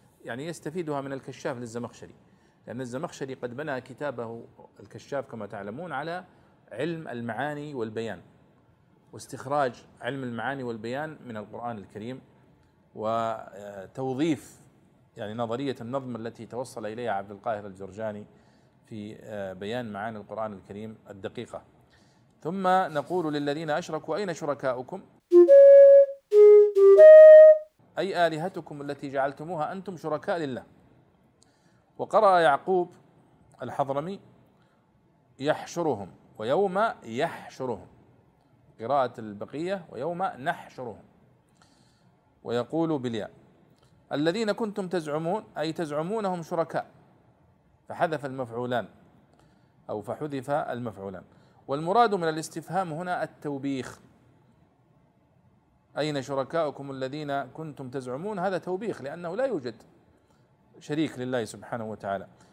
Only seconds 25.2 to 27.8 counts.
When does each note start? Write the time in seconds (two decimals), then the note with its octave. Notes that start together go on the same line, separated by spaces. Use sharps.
25.32 F4
25.48 C#5
26.32 G#4
26.76 G4
26.97 D#5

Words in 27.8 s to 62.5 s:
أي آلهتكم التي جعلتموها أنتم شركاء لله؟ وقرأ يعقوب الحضرمي يحشرهم ويوم يحشرهم. قراءة البقية ويوم نحشرهم. ويقول بالياء الذين كنتم تزعمون أي تزعمونهم شركاء. فحذف المفعولان أو فحذف المفعولان. والمراد من الاستفهام هنا التوبيخ. أين شركاؤكم الذين كنتم تزعمون؟ هذا توبيخ لأنه لا يوجد شريك لله سبحانه وتعالى.